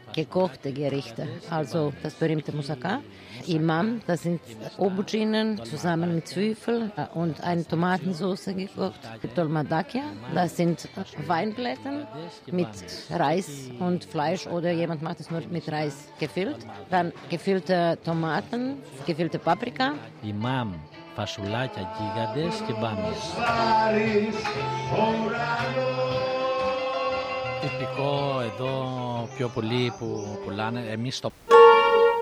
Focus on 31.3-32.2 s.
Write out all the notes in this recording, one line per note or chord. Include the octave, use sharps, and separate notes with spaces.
A#4 C#5 A5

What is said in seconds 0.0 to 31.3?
gekochte Gerichte. Also das berühmte Moussaka, Imam, das sind Auberginen zusammen mit Zwiebel äh, und eine Tomatensauce gekocht. Dolmadakia, das sind Weinblätter mit Reis und Fleisch oder jemand macht es nur mit Reis gefüllt. Dann gefüllte Tomaten, gefüllte Paprika. ημάμ, φασουλάκια γίγαντες και μπάμιες. Τυπικό εδώ πιο πολύ που πουλάνε εμείς στο